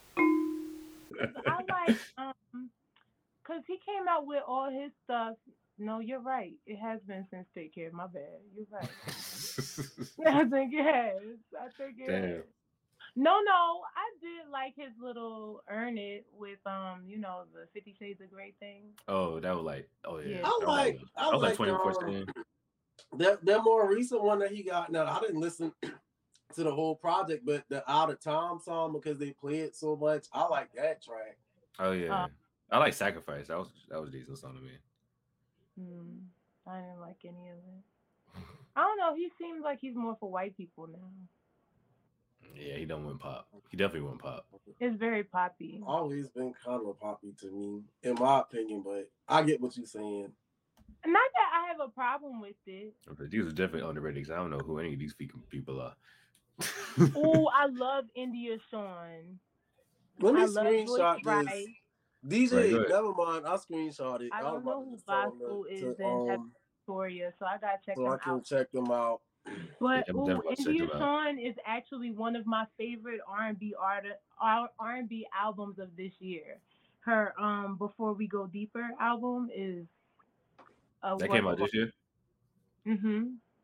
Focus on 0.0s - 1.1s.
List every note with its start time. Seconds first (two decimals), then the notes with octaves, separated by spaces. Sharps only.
0.17 D#4 F4